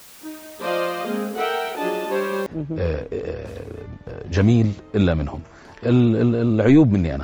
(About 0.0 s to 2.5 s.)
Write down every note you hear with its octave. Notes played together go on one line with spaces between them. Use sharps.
D#4
F3 C5 D5 D#5 F5
G#3 A#3 C4
A4 A#4 E5 F#5 G5
F3 F#3 D4 G#4 D#5 A5
G3 G4 C5 C#5